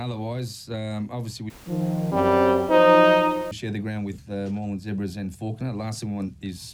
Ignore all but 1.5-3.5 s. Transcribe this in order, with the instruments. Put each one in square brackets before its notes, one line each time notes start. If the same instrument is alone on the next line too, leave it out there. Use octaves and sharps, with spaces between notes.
[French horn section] D#3 F3
[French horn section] F#2 C4 [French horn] G3
[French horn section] F3 F#3 C5 [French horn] D#4